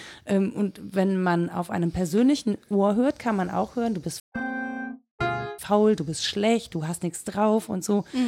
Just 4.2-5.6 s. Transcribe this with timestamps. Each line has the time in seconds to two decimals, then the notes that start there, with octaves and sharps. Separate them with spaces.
4.35 C#3 A#3 C4 C5 G5
5.20 D2 G2 B2 F4 G#4